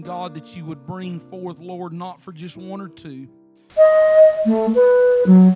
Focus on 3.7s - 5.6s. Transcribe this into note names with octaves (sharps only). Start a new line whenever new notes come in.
D#5
A3
B4
F#3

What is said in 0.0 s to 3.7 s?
God, that you would bring forth, Lord, not for just one or two.